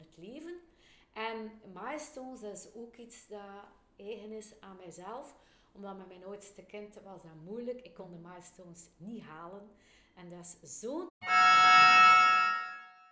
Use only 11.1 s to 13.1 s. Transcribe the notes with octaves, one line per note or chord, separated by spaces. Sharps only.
F#5 A#5 E6 F6 G#6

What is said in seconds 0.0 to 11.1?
het leven. En milestones, dat is ook iets dat eigen is aan mijzelf, omdat met mijn oudste kind was dat moeilijk. Ik kon de milestones niet halen. En dat is zo'n